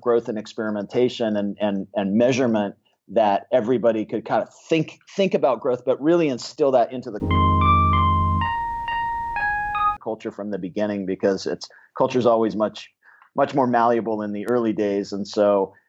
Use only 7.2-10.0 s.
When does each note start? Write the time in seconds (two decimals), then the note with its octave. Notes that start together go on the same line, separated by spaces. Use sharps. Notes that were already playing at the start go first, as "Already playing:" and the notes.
Already playing: F2 D#3 G#3 C4 D#4
7.31 C6
7.61 D6
7.93 C6
8.41 A#5
8.88 A#5
9.36 G#5
9.75 D#6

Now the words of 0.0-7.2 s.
growth and experimentation and and and measurement that everybody could kind of think think about growth, but really instill that into the